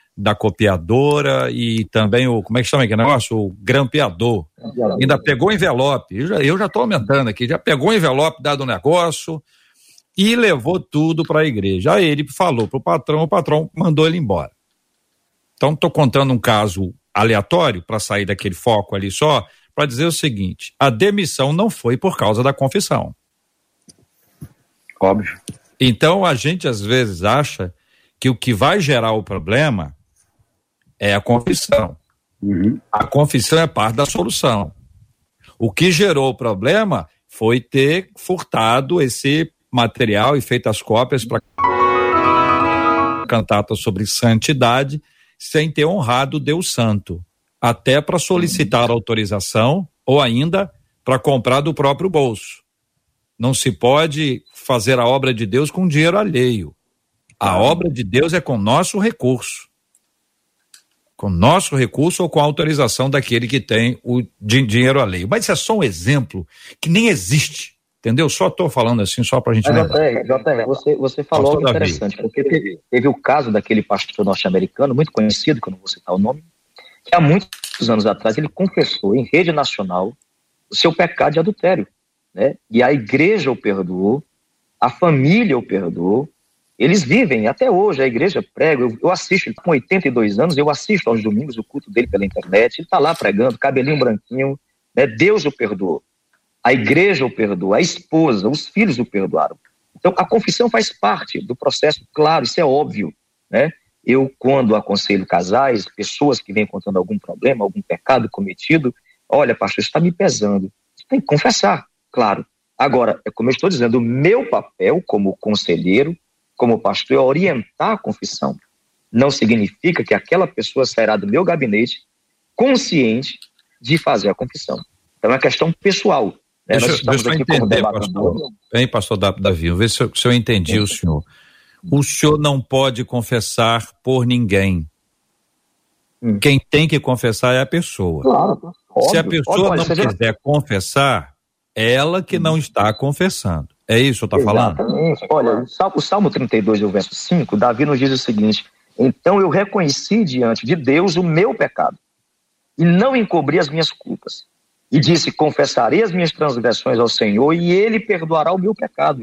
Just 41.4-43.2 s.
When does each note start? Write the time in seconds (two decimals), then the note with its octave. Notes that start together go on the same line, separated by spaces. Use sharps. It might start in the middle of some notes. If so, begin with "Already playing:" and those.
41.58 C#6
41.63 A#3 C#4 F#4 B4 B5
41.80 C#6
41.95 D#6
42.12 G#3 B3 E4 E6
42.24 D#6
42.37 E6
42.49 D#6
42.60 A#3 C#4 E4 D#6
42.73 D#6
42.85 D#6
42.97 C#6